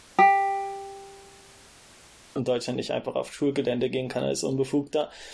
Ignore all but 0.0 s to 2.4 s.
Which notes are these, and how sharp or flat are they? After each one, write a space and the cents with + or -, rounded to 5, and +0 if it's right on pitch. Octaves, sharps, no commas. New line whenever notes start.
G4 +10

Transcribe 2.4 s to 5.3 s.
in Deutschland nicht einfach auf Schulgelände gehen kann als Unbefugter.